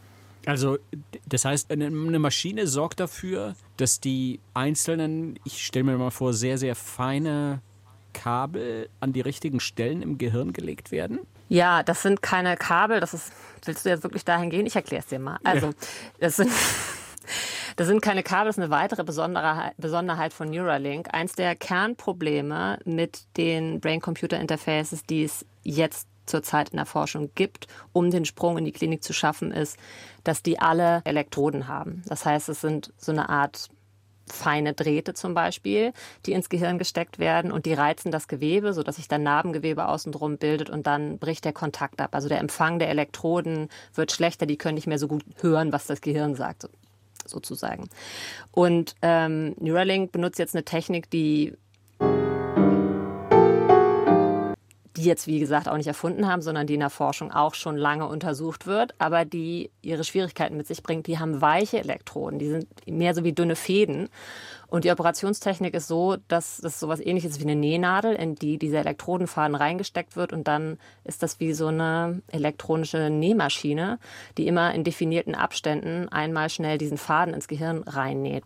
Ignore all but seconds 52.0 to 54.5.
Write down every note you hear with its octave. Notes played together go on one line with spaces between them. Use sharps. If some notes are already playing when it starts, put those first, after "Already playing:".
Already playing: F2 C3 D#3 G3 F#4 G#4
G2 D#3 G3
A#2 F3 G4 A4
F#4 G#4
G#2 F3 F4 G4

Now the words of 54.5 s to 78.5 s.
die jetzt, wie gesagt, auch nicht erfunden haben, sondern die in der Forschung auch schon lange untersucht wird, aber die ihre Schwierigkeiten mit sich bringt. Die haben weiche Elektroden, die sind mehr so wie dünne Fäden. Und die Operationstechnik ist so, dass das sowas ähnliches wie eine Nähnadel, in die dieser Elektrodenfaden reingesteckt wird und dann ist das wie so eine elektronische Nähmaschine, die immer in definierten Abständen einmal schnell diesen Faden ins Gehirn reinnäht.